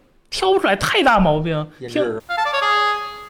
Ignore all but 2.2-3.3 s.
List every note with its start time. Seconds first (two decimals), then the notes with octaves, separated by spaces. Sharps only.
2.29 F5
2.37 A5
2.45 D5
2.53 C#5
2.61 G#4